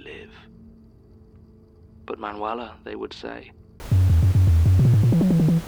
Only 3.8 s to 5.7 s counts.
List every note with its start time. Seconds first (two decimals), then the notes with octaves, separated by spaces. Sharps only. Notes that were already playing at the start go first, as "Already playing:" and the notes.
3.92 F#2
4.10 E2
4.23 F#2
4.35 F#2
4.47 E2
4.66 F#2
4.79 B2
4.85 A#2
4.93 G#2
5.03 A#2
5.12 E3
5.21 F#3
5.30 E3
5.40 D#3
5.48 E3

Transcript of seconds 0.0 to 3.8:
live. But Manuela, they would say,